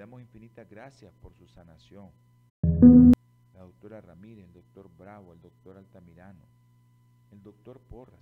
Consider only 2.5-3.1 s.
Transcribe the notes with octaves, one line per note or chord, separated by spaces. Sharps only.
E2
B3